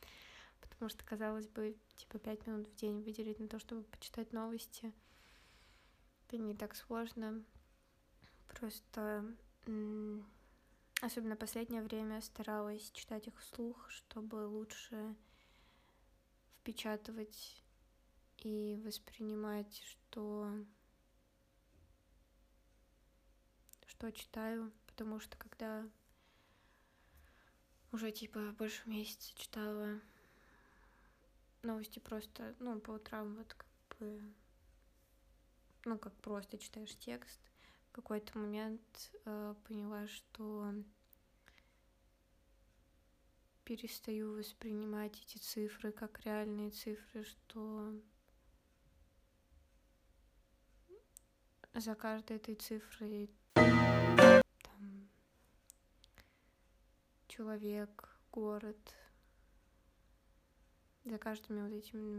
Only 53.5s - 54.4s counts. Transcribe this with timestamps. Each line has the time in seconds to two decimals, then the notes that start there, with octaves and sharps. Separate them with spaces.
53.56 E2 A#2 D#5 B6
54.19 F#1 F#3 C5 D5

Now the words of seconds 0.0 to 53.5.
Потому что, казалось бы, типа пять минут в день выделить на то, чтобы почитать новости, это не так сложно. Просто особенно последнее время старалась читать их вслух, чтобы лучше впечатывать и воспринимать, что что читаю, потому что когда уже типа больше месяца читала новости просто, ну, по утрам вот как бы, ну, как просто читаешь текст, в какой-то момент э, поняла, что перестаю воспринимать эти цифры как реальные цифры, что за каждой этой цифрой